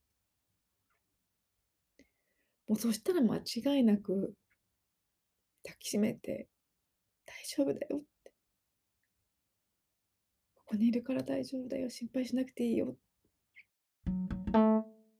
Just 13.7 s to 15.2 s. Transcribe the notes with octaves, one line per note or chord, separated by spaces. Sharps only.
F#3
F#3
F#3
A3